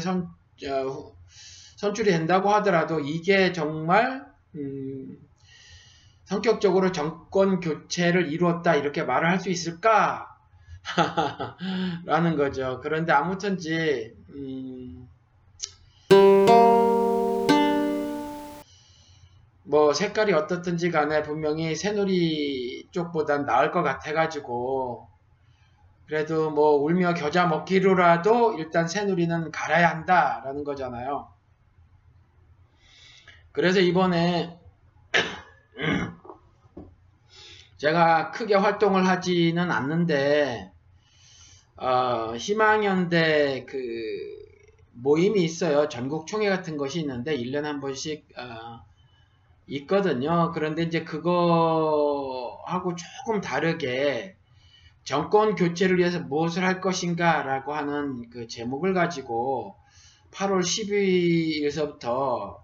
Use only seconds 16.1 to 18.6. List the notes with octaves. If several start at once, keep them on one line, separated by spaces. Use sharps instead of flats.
G3
A#3
D4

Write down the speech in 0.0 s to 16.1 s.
선, 어, 선출이 된다고 하더라도 이게 정말 음, 성격적으로 정권 교체를 이루었다 이렇게 말을 할수 있을까? 라는 거죠. 그런데 아무튼지 음,